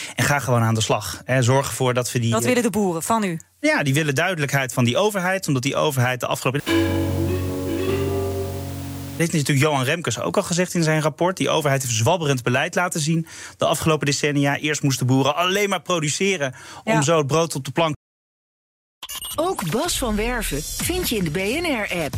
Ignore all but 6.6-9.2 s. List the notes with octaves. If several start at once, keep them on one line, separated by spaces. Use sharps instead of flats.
F#2 E4
F#1
F#1
F#1 F#4
F#2
F#1 E4
F#4
F#1 G4
C#3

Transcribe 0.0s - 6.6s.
En ga gewoon aan de slag. Hè. Zorg ervoor dat we die. Wat willen de boeren van u? Ja, die willen duidelijkheid van die overheid. Omdat die overheid de afgelopen.